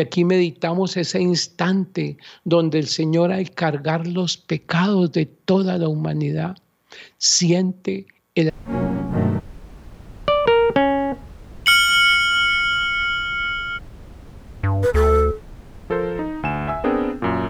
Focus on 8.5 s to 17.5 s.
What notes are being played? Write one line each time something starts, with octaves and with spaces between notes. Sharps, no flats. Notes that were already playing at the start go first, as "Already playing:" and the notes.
F1 C3 F#3 A#3 C#4
G2 B2 D#3 F#3 A3
D5
A#4
C#4
F6 C#7 F#7
G2
B4
D2 A4
F3 A4 A#4 C5
D#4
D2 G#5 E7
E5 G#5 E6
B3 C4 D4 G#4 A#4 G5
F#2 A#2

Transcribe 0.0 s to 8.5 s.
aquí meditamos ese instante donde el Señor al cargar los pecados de toda la humanidad, siente el